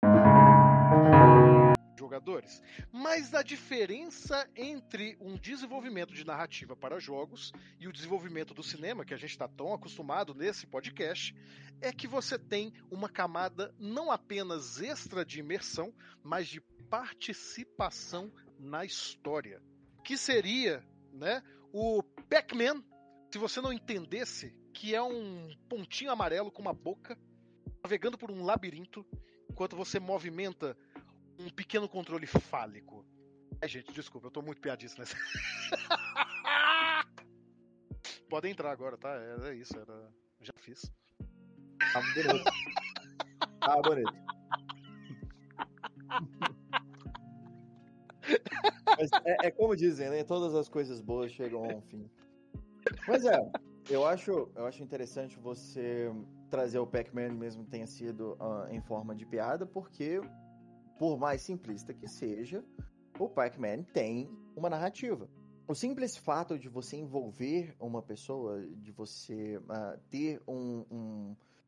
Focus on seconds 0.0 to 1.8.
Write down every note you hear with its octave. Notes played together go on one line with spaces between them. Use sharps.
G#2
A2
C#3
C#3
C#3
D#3
D#3
C#3
B2
B2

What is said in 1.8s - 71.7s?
jogadores. Mas a diferença entre um desenvolvimento de narrativa para jogos e o desenvolvimento do cinema, que a gente está tão acostumado nesse podcast, é que você tem uma camada não apenas extra de imersão, mas de participação na história. Que seria né, o Pac-Man, se você não entendesse que é um pontinho amarelo com uma boca navegando por um labirinto enquanto você movimenta um pequeno controle fálico. Ai, gente, desculpa, eu tô muito piadista nessa. podem entrar agora, tá? Era isso, era. Já fiz. Tá bonito. Tá bonito. É, é como dizem, né? Todas as coisas boas chegam a um fim. Mas é, eu acho, eu acho interessante você trazer o Pac-Man, mesmo tenha sido ah, em forma de piada, porque, por mais simplista que seja, o Pac-Man tem uma narrativa. O simples fato de você envolver uma pessoa, de você ah, ter um, um,